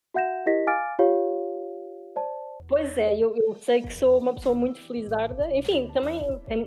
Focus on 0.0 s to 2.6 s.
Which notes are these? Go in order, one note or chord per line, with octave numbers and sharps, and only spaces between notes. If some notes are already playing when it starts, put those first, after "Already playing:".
F#4 E5 F#5 G6 A#6 E7
E4 G4 A#4 D#5 A#6 B6
F5 G#5 D6 F6 A6 D7
F4 G4 C#5 F5
C5 D5 A5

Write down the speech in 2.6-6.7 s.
pois é, eu, eu, sei que sou uma pessoa muito felizarda. Enfim, também tem,